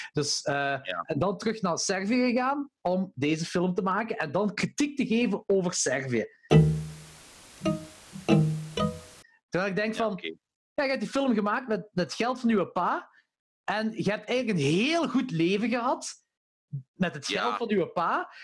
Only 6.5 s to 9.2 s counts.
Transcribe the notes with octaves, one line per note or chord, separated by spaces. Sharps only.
D2 D#3 A4 B5
D#4
A2 D#3 C4
B4 D#5